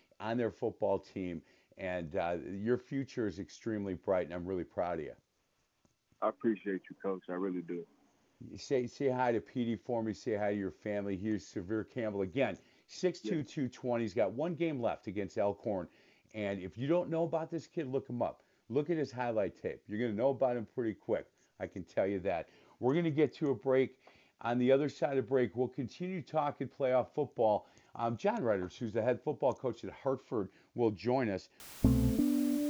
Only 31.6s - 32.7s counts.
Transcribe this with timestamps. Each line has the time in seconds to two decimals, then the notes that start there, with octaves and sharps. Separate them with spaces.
31.84 C2 B2 A3 C4
32.18 B3 D4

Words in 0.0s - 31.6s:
on their football team. And uh, your future is extremely bright, and I'm really proud of you. I appreciate you, Coach. I really do. Say say hi to Petey for me. Say hi to your family. Here's Severe Campbell again. Six two two twenty. He's got one game left against Elkhorn. And if you don't know about this kid, look him up. Look at his highlight tape. You're going to know about him pretty quick. I can tell you that. We're going to get to a break. On the other side of break, we'll continue talking playoff football. Um, John Redders, who's the head football coach at Hartford, will join us.